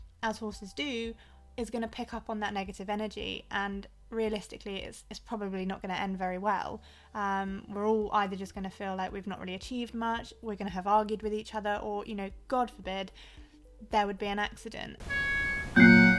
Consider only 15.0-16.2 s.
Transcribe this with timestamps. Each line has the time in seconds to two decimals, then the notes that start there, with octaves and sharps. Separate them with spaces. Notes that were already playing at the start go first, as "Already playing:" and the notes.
15.10 C#5
15.76 A#2 F#3 F#5 G6 C7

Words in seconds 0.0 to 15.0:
as horses do, is going to pick up on that negative energy and realistically it's, it's probably not going to end very well. Um, we're all either just going to feel like we've not really achieved much, we're going to have argued with each other, or, you know, God forbid, there would be an accident.